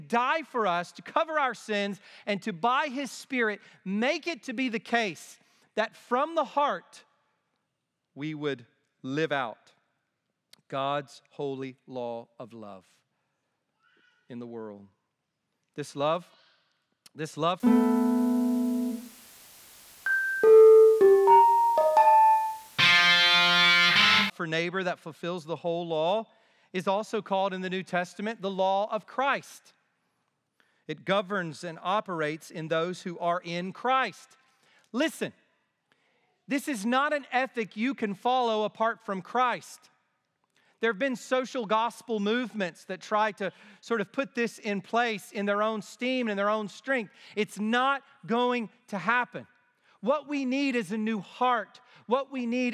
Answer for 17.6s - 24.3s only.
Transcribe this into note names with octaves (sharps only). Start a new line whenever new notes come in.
A3 B3
G6
A4
G4
A#5
D#5
A5
F3
G#3 A4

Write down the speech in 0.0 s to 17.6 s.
die for us, to cover our sins, and to, by his Spirit, make it to be the case that from the heart we would live out God's holy law of love in the world. This love, this love